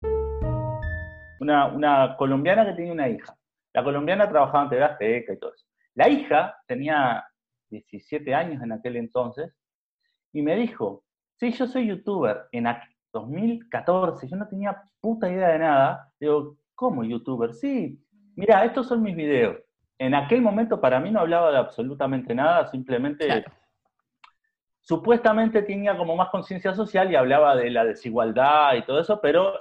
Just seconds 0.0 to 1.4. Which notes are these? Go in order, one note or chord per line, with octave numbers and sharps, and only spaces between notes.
C#2 A4
G#2 B2 D#5 A#5
E2 A6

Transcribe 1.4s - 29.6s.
una, una colombiana que tenía una hija. La colombiana trabajaba en TV Azteca y todo eso. La hija tenía 17 años en aquel entonces y me dijo, sí, yo soy youtuber. En aqu- 2014, yo no tenía puta idea de nada. Digo, ¿cómo youtuber? Sí, mira, estos son mis videos. En aquel momento para mí no hablaba de absolutamente nada, simplemente Claro. supuestamente tenía como más conciencia social y hablaba de la desigualdad y todo eso, pero